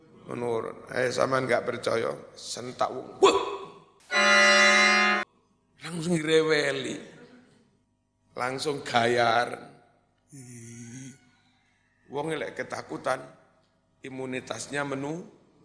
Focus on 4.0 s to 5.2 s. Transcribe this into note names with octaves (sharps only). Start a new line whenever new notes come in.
G#3 F4 F#4 C5 D5 F5 B6